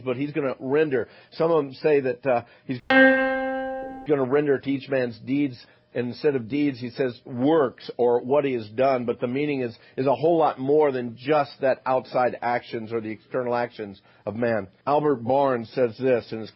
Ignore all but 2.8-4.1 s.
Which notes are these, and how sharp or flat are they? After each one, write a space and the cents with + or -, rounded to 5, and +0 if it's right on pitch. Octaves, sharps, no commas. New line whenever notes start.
C4 +10